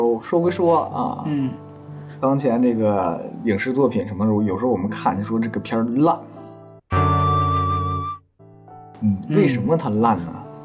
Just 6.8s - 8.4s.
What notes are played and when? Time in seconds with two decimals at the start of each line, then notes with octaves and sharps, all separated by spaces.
6.92 F#2 D3 D6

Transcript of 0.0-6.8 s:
说归说啊，嗯，当前这个影视作品什么，有时候我们看就说这个片儿烂，